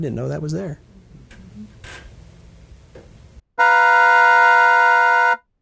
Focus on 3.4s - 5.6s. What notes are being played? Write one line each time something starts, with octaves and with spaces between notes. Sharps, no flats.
B4 F5 A#5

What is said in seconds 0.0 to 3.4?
didn't know that was there?